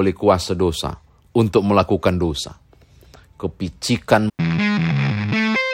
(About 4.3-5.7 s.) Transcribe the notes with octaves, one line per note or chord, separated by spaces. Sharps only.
E2
G#3
E2
C#2
G#2
A3
C5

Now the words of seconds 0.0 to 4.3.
oleh kuasa dosa untuk melakukan dosa. Kepicikan